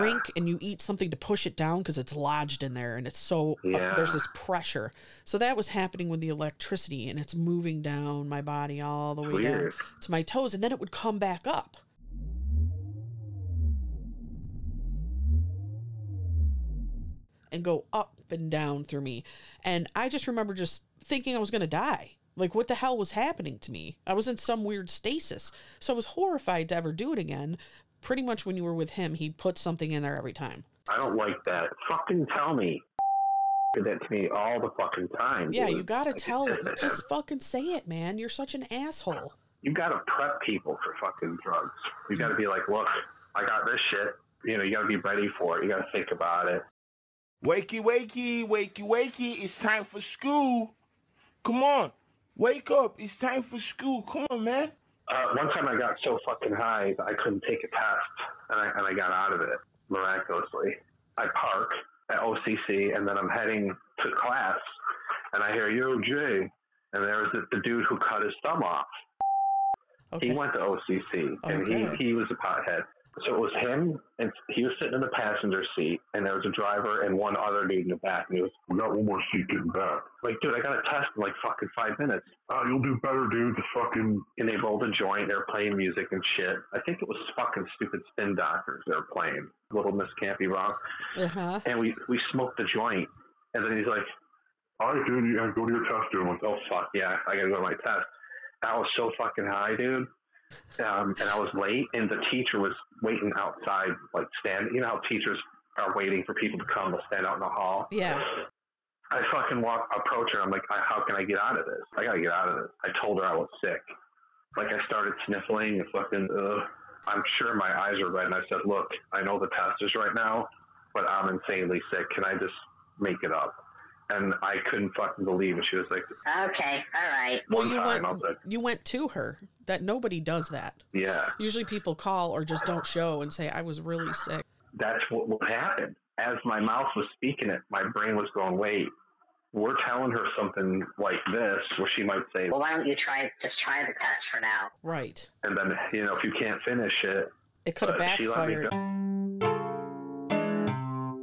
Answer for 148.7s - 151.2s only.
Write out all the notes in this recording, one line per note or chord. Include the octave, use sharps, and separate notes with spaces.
G3
C#3 F4 A4
E3 G#3 D4
C3